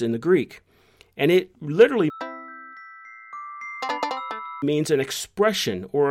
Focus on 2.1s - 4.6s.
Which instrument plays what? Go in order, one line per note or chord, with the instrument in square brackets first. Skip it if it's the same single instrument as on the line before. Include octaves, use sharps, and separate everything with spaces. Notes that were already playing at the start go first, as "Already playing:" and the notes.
Already playing: [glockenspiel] E6
[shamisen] C4 E4 [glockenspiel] B6
[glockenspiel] G6
B6
C7
D6
C7
[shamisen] C4
[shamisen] B3 D4 [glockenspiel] B5
[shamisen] D4
C4
[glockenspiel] E6
[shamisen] A3
[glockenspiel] E6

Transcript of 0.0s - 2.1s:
in the Greek. And it literally